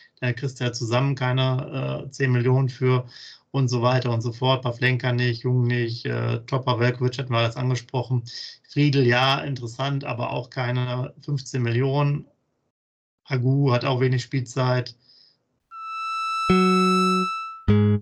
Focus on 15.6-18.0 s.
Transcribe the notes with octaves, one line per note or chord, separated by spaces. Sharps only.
E6
F#3
G#2 G#3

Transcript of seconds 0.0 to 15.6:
da kriegst du ja zusammen keine äh, 10 Millionen für und so weiter und so fort. Pavlenka nicht, Jung nicht, äh, Topper Velkovic hatten wir das angesprochen. Friedel, ja, interessant, aber auch keine 15 Millionen. Agu hat auch wenig Spielzeit.